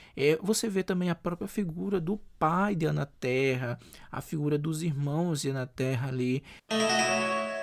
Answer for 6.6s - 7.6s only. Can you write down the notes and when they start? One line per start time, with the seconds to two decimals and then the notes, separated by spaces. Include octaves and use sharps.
6.71 A3 D#5
6.80 E4
6.89 F#4
6.99 E4
7.08 C#5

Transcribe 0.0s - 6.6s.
É, você vê também a própria figura do pai de Ana Terra, a figura dos irmãos de Ana Terra ali,